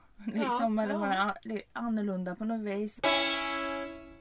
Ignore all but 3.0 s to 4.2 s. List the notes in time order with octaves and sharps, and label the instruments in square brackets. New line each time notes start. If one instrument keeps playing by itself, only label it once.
[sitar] C#4 E4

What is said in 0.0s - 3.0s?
Liksom, ja, eller ja. är annorlunda på något vis.